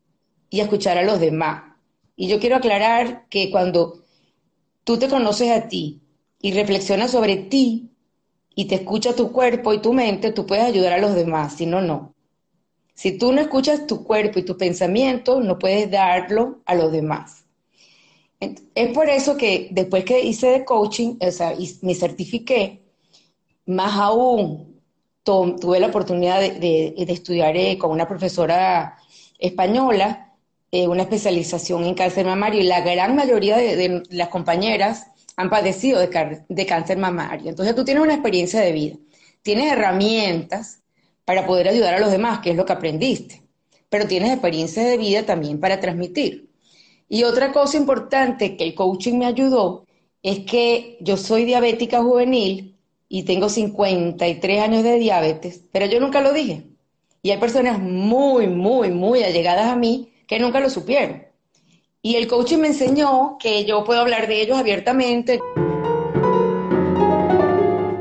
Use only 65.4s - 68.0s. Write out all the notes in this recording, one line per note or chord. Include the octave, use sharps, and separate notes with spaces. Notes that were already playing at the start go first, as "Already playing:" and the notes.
Already playing: B4 B5
D#2 D3 F3
A#4 A#5
D2 D3 F#3
B4 B5
A#4 A#5
F2 D#3 F#3
A#5
G#4 G#5
D#4 D#5
F4 F5
G#2 F3 F#4 F#5
D4 D5
F4 F5
G#4 G#5
F4 F5